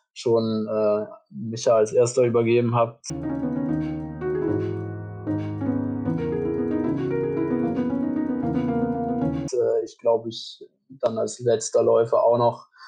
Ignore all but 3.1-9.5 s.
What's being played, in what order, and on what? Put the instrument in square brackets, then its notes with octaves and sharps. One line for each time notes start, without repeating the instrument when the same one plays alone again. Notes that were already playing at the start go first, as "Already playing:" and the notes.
Already playing: [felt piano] D#2 C#3 E3
D#4
C#4
B3
C#4
D#2 D#3 D#4
F#4
G#4
E4
G#2 E3 F#4
G#2 D#3 D#4
C#4
B3
E2 C#3 E3 B3
A#4
G#4
E4
B3
D#4
C#2 C#3 E3 E4
F#4
A#4
G#4
E4
B3
F#2 E3 A#3
B3
C#4
D#4
D#4
B3
E2 C#3 E3 A#3
B3
A#3
B3
A#3
B3
D#2 C#3 E3 C#4